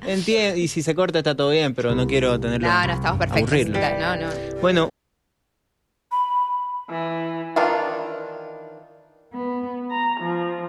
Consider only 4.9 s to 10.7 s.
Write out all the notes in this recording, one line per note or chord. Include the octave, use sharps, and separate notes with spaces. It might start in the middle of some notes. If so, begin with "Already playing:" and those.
B5
E3
D#3 E3 D4 D#4 F4
B3
A#5
F3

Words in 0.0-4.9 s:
Entiendo, y si se corta está todo bien, pero no quiero tenerlo. No, no, estamos perfectos. aburrirlo. No, no. Bueno,